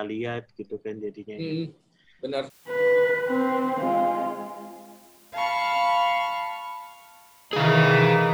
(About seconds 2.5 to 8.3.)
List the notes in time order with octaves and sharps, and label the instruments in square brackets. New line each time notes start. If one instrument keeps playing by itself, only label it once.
[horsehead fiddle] B4
C4
G#3 F4
[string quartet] F5 A5 B5 C#6 F6
[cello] D#3 E3 [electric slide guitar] G#4 F5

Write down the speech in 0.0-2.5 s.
lihat gitu kan jadinya. benar